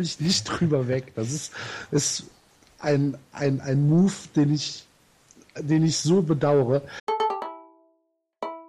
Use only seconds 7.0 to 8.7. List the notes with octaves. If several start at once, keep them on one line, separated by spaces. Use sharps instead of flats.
A4
A4
G4
E4
E4